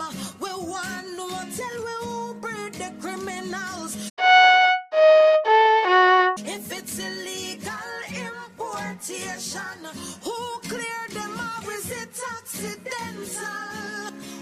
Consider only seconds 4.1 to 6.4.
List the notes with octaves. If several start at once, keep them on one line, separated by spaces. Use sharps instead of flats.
F#5
D#5
A4
F#4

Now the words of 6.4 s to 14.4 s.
If it's illegal importation, who clear them or is it accidental?